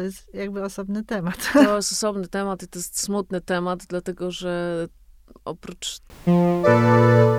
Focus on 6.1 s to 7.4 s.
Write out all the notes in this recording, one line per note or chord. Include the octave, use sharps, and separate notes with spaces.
F3
A#2 A4 B4 D5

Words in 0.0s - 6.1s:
jest jakby osobny temat. To jest osobny temat i to jest smutny temat, dlatego że oprócz